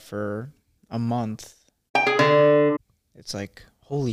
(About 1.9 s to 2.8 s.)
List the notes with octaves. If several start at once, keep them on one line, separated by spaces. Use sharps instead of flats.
G5
G#4
D3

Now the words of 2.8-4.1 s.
it's like holy